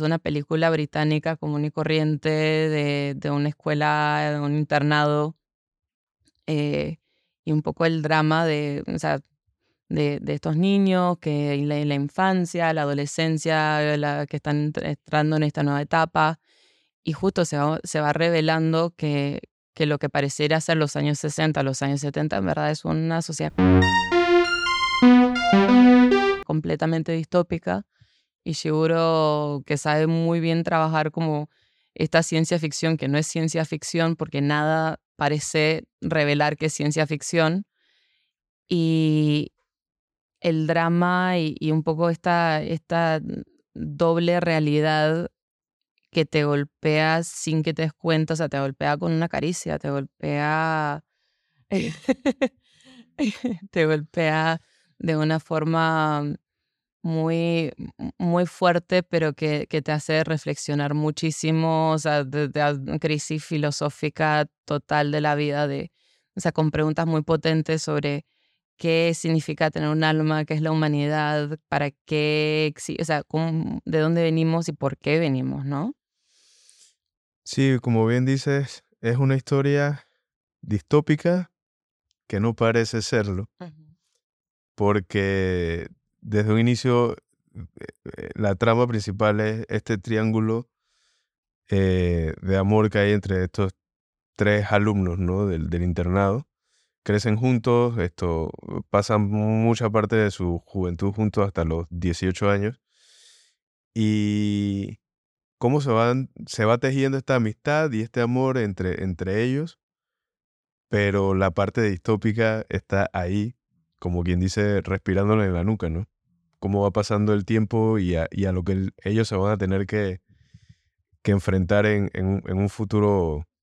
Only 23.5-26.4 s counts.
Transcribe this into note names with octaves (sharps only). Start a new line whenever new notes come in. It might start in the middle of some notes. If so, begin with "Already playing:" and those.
F#2
A#5
F4
F6
C6
B3
F5
G3
B3
G4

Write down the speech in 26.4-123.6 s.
completamente distópica. Y seguro que sabe muy bien trabajar como esta ciencia ficción, que no es ciencia ficción porque nada parece revelar que es ciencia ficción. Y el drama y, un poco esta, esta doble realidad que te golpea sin que te des cuenta, o sea, te golpea con una caricia, te golpea... te golpea de una forma muy, muy fuerte, pero que, que te hace reflexionar muchísimo, o sea, de, de, crisis filosófica total de la vida, de, o sea, con preguntas muy potentes sobre qué significa tener un alma, qué es la humanidad, para qué, o sea, de dónde venimos y por qué venimos, ¿no? Sí, como bien dices, es una historia distópica que no parece serlo, porque desde un inicio eh, la trama principal es este triángulo eh, de amor que hay entre estos tres alumnos ¿no? del, del internado crecen juntos, esto, pasan mucha parte de su juventud juntos hasta los 18 años. Y cómo se, van, se va tejiendo esta amistad y este amor entre, entre ellos, pero la parte distópica está ahí, como quien dice, respirándole en la nuca, ¿no? Cómo va pasando el tiempo y a, lo que ellos se van a tener que, enfrentar en, en, un futuro